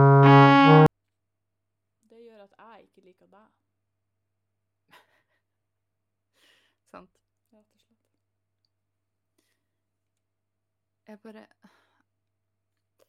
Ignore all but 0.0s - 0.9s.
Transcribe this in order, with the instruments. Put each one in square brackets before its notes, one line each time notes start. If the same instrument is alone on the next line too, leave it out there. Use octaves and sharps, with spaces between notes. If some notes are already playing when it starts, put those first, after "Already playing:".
Already playing: [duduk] C#3
[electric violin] C#4
[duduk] D#3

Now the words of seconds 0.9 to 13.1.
Det gjør at jeg ikke liker deg, Sant. rett og slett. Jeg bare